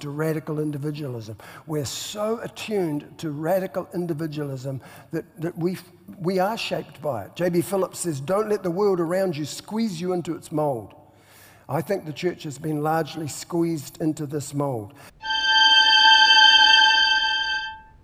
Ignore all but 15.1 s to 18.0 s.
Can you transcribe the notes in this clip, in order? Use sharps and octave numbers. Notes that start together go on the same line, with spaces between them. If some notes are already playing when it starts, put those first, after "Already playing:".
A5 G6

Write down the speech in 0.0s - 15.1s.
to radical individualism. We're so attuned to radical individualism that, that we, we are shaped by it. J.B. Phillips says, Don't let the world around you squeeze you into its mold. I think the church has been largely squeezed into this mold.